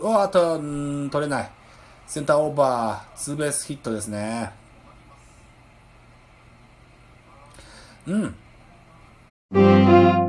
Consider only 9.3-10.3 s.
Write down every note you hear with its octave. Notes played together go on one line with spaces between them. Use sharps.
G2 F3 C4 G4
F4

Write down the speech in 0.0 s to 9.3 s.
おあと、取れない。センターオーバー、ツーベースヒットですね。うん。